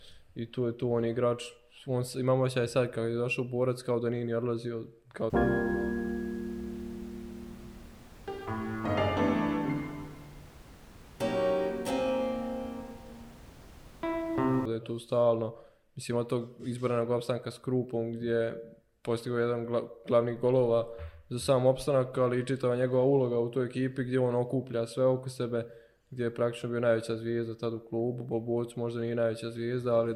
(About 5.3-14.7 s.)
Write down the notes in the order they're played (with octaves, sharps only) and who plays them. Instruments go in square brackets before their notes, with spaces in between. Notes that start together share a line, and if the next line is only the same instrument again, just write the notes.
[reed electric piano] C2 G3 A#3 F4 G#6
[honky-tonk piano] G4
A2
G1 G#2 D#5 F5
F#1 G4 D5 G#5 C7 F7
E3 G3 A3 B3 D4
D3 C7
[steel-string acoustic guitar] F#3 A#3 C#4 D#4 E4 G4
G#2 A#3 C4 F5 G#5
[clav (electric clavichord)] E4
C3